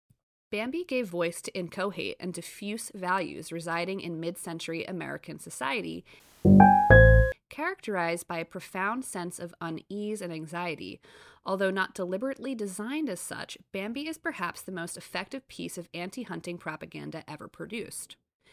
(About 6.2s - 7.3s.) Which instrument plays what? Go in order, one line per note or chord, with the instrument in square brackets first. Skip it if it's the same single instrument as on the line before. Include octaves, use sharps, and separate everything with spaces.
[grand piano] G1
[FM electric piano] G5 [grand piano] G#5
[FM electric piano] A1 [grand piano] C5 G#6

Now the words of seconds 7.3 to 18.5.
characterized by a profound sense of unease and anxiety. Although not deliberately designed as such, Bambi is perhaps the most effective piece of anti hunting propaganda ever produced.